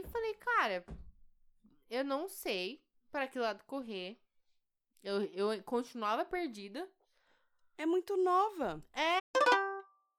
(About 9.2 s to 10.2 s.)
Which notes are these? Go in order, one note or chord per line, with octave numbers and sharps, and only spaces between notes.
C5
D5
B4
G4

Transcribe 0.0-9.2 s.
e falei, cara, eu não sei para que lado correr. Eu, eu continuava perdida. É muito nova.